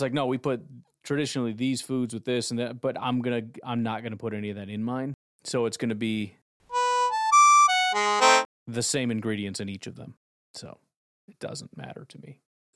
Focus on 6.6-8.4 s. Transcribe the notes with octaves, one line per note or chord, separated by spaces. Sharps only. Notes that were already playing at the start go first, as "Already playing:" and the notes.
B4
A5
D6
F#5
G#3 G#4
A3 C4 D#4